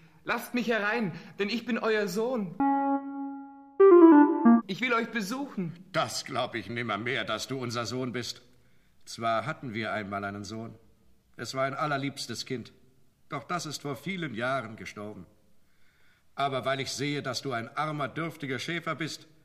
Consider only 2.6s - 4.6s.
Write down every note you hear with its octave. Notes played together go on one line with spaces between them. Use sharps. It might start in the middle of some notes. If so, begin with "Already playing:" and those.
Already playing: C#4
G4
F4
E4
D4
A#3